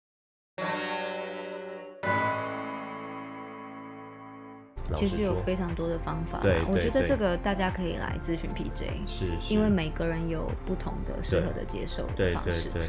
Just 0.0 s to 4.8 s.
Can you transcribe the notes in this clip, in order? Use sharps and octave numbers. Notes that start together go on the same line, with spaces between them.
G2 F#3
A1 A2 G#3 B4 D5